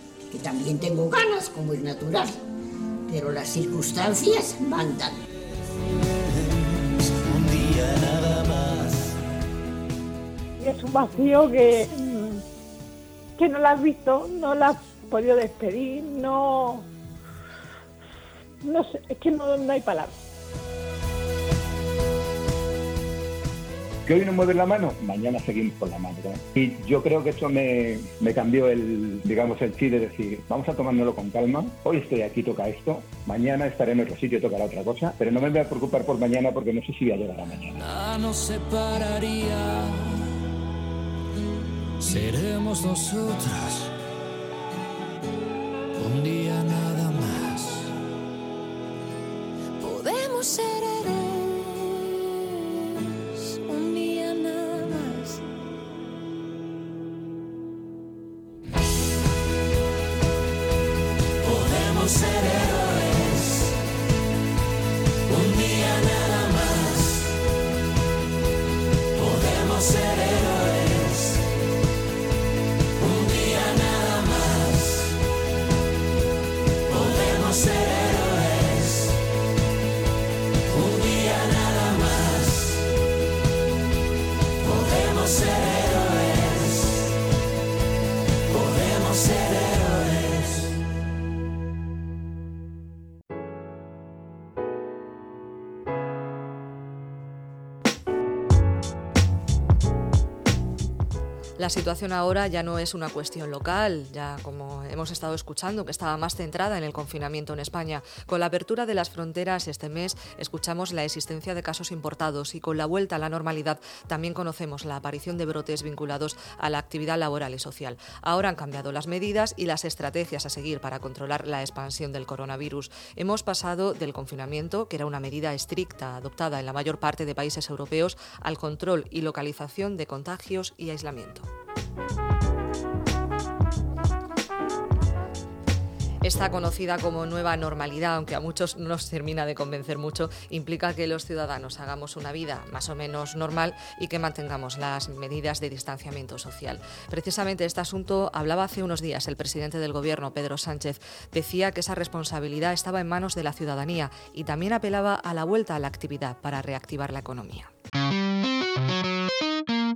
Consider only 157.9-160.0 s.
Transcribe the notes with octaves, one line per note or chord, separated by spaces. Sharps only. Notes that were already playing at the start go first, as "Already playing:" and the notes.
C#3
G3
C4
F#4
C3
F#3
F#3
C5
D#4
A#3